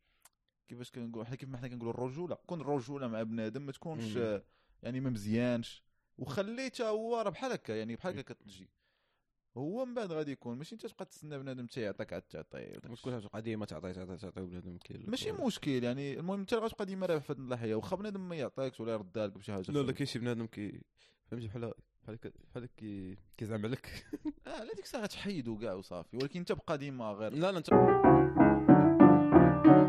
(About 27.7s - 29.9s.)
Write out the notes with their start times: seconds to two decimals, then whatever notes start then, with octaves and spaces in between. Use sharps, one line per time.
27.71 C2 B2 F#3 G#4
27.88 G4
28.04 D2 C#3 E3 F#4
28.35 C#2 C#3 E3 D#4
28.67 F#2 D3 F#3 D#4
28.84 E4
29.00 G2 D3 F3 D4
29.32 D#2 C#3 F3
29.64 D3 F#3 D#4